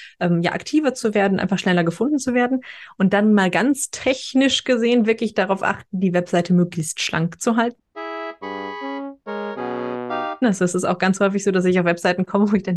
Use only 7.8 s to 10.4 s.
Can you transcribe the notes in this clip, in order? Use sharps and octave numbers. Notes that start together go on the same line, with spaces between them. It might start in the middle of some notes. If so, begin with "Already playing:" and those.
E4 G#4 E5
G2 G#4 B5 C#6
C#4
G#3 A#4 C#5
B2 F#3 C#4 G#4
D#4 G4 F5